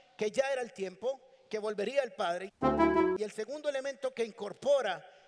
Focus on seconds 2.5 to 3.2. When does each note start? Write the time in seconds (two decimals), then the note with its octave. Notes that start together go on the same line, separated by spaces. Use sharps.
2.62 D2 C4
2.77 F#3 E4
2.94 F#3 E4